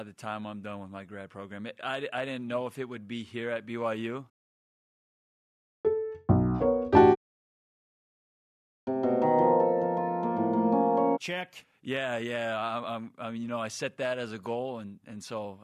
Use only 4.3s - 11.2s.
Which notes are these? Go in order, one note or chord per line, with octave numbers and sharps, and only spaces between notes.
A4
B1
B3 A#4 C#5
A1 D4 F#4 G4 A5
C3
B2
D#3
F3
A4
F3
F4
A#3
A2
A#3
C#4
C#5